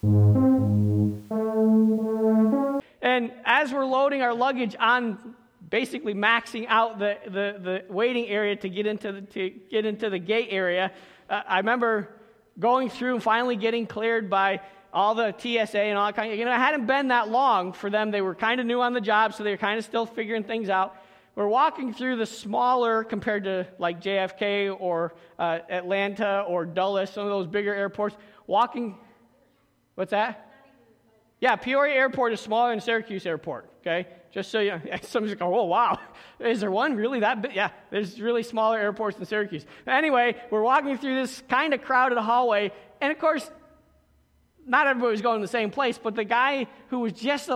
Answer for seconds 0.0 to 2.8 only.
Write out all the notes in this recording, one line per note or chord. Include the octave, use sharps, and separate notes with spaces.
G#2
C4
G#2
A3
A3
C#4